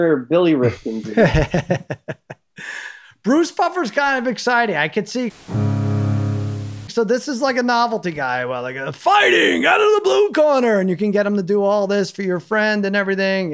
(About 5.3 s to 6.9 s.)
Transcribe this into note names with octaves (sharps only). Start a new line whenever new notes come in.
G#2 C#3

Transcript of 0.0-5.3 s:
or Billy Ripken Jr. Bruce Buffer's kind of exciting. I could see.